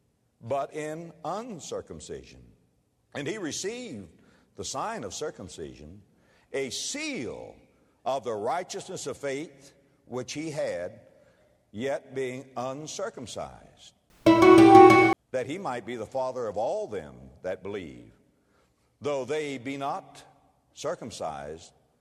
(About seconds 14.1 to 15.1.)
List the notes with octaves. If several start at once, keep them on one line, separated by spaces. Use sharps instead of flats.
E4
F#4
G4
F#4
F#4